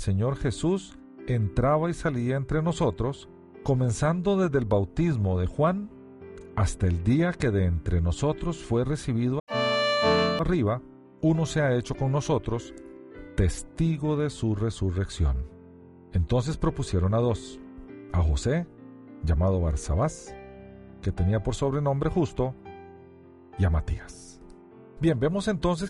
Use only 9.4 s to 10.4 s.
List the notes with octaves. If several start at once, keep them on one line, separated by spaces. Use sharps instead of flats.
B2 A3 D5
F2 D3 A3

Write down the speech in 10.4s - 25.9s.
arriba, uno se ha hecho con nosotros testigo de su resurrección. Entonces propusieron a dos, a José, llamado Barsabás, que tenía por sobrenombre justo, y a Matías. Bien, vemos entonces